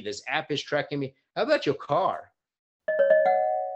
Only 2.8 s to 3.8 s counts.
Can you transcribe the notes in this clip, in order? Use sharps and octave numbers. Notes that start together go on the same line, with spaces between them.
D#5
C#5
D#5
F#5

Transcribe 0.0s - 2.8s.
This app is tracking me. How about your car?